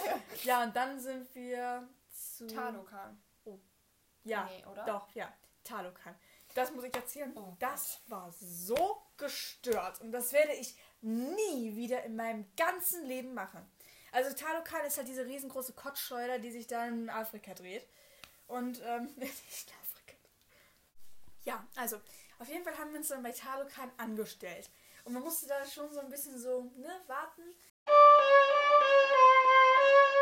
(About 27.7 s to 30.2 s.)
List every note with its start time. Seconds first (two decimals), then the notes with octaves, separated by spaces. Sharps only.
27.89 D5
28.21 C#5
28.53 D5
28.83 C#5
29.16 C5
29.47 C5
29.79 C#5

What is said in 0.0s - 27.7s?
ja, und dann sind wir zu... Talokan. Oh. Ja, nee, oder? doch, ja. Talokan. Das muss ich erzählen. Oh, das war so gestört. Und das werde ich nie wieder in meinem ganzen Leben machen. Also Talokan ist halt diese riesengroße Kottschleuder, die sich dann in Afrika dreht. Und, ähm, nicht Afrika. Ja, also, auf jeden Fall haben wir uns dann bei Talokan angestellt. Und man musste da schon so ein bisschen so, ne, warten.